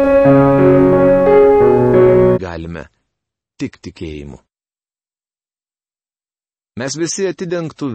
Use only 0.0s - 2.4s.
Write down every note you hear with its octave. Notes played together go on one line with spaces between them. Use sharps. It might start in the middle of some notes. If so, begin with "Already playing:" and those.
Already playing: C#4
C#3
F#3
C#4
G#4
B2
F#3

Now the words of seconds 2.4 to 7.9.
galime tik tikėjimu. Mes visi atidengtų